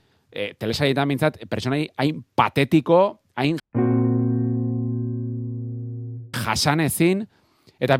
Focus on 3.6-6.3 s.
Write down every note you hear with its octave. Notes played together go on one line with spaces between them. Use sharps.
A#2 C4 F#4